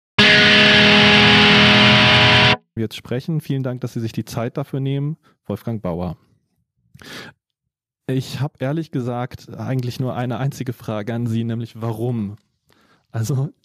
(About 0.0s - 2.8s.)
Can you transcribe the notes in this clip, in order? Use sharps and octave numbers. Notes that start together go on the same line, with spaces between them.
G#3 B3